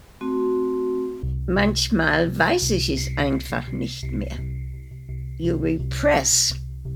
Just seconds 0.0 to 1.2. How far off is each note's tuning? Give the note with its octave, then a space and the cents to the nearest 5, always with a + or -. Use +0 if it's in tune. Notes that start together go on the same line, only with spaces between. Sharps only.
A3 +0 C4 +0 F#4 +0